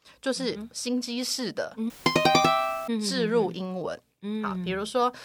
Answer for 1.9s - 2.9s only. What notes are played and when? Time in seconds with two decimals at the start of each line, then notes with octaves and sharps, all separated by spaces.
2.06 C6
2.16 D#5
2.25 G5
2.35 D6
2.44 E5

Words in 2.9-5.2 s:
置入英文，嗯，好，比如说